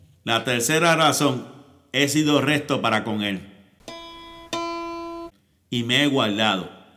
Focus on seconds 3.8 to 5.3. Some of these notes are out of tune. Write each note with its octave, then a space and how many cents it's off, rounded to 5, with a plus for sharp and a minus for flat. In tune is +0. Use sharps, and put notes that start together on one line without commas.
E4 +25
E4 +40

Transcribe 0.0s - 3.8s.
La tercera razón, he sido recto para con él